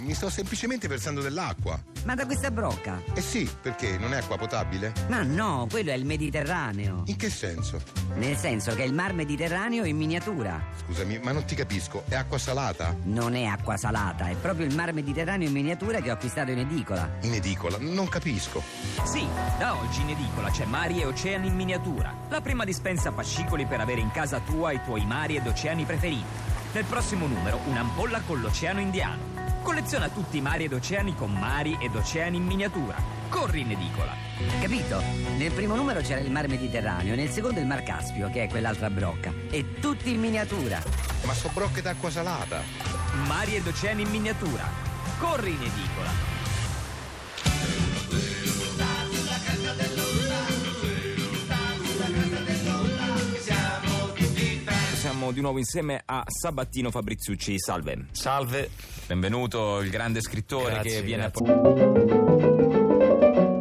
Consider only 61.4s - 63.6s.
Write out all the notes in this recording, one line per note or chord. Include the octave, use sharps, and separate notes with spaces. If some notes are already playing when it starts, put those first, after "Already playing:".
Already playing: A#2 B3
C4 D5
C3 C#5
G#3 C5
A2 A#4
B3 A4
D#3 B4
A3 B4
C4 A#4
G#3 A4
D4 B4
C5
A#3 C#5
B3 D5
F#3 C#5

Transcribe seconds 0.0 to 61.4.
Mi sto semplicemente versando dell'acqua. Ma da questa brocca? Eh sì, perché non è acqua potabile? Ma no, quello è il Mediterraneo. In che senso? Nel senso che è il mar Mediterraneo in miniatura. Scusami, ma non ti capisco. È acqua salata? Non è acqua salata, è proprio il mar Mediterraneo in miniatura che ho acquistato in edicola. In edicola? Non capisco. Sì, da oggi in edicola c'è Mari e Oceani in miniatura. La prima dispensa fascicoli per avere in casa tua i tuoi mari ed oceani preferiti. Nel prossimo numero un'ampolla con l'oceano indiano. Colleziona tutti i mari ed oceani con mari ed oceani in miniatura. Corri in edicola. Capito? Nel primo numero c'era il mar Mediterraneo, nel secondo il mar Caspio, che è quell'altra brocca. E tutti in miniatura. Ma so brocche d'acqua salata. Mari ed oceani in miniatura. Corri in edicola. Siamo di nuovo insieme a Sabattino Fabriziucci. Salve. Salve. Benvenuto, il grande scrittore Grazie, che viene a grazie.